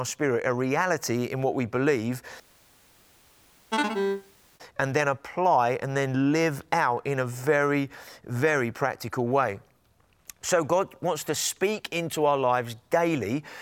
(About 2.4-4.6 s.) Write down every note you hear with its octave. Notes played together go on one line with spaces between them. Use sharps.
A3
D4
G#3
A3
G3